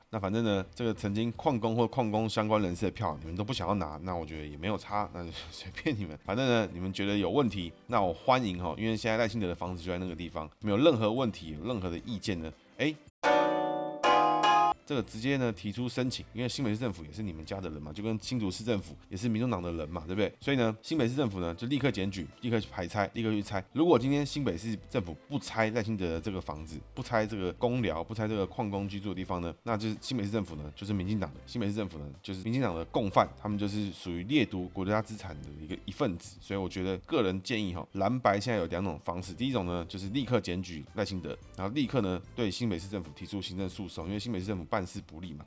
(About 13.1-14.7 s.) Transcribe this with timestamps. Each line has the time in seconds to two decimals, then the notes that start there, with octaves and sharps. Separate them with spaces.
13.23 D#3 F#3 B3 D4
14.03 D#3 F#3 B3 D4 F4 G#4
14.43 F4 G#4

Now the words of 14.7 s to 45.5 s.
这个直接呢提出申请，因为新北市政府也是你们家的人嘛，就跟新竹市政府也是民众党的人嘛，对不对？所以呢，新北市政府呢就立刻检举，立刻去排拆，立刻去拆。如果今天新北市政府不拆赖清德的这个房子，不拆这个公寮，不拆这个矿工居住的地方呢，那就是新北市政府呢就是民进党的，新北市政府呢就是民进党的共犯，他们就是属于掠夺国家资产的一个一份子。所以我觉得个人建议哈，蓝白现在有两种方式，第一种呢就是立刻检举赖清德，然后立刻呢对新北市政府提出行政诉讼，因为新北市政府办办事不力嘛。